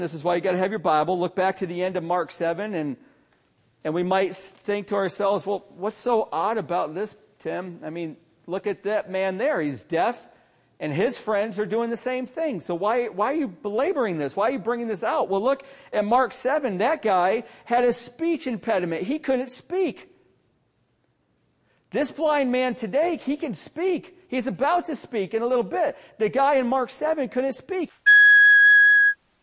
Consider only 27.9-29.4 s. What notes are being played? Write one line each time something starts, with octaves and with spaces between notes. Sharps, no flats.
G#6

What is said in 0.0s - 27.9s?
This is why you got to have your Bible. Look back to the end of Mark 7, and, and we might think to ourselves, well, what's so odd about this, Tim? I mean, look at that man there. He's deaf, and his friends are doing the same thing. So why, why are you belaboring this? Why are you bringing this out? Well, look at Mark 7. That guy had a speech impediment, he couldn't speak. This blind man today, he can speak. He's about to speak in a little bit. The guy in Mark 7 couldn't speak.